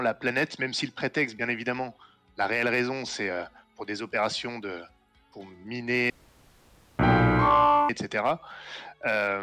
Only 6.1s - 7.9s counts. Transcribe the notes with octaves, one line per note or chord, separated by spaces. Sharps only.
B1 A#2 G5
D4 C6 C#6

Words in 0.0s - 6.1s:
la planète, même si le prétexte, bien évidemment, la réelle raison, c'est euh, pour des opérations de pour miner,